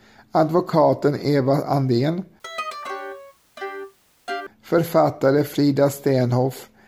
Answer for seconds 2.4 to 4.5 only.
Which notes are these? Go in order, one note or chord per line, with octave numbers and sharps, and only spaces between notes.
E5
D#5
D5
D4 G4 C#5
D4 G4
D4 G4 F5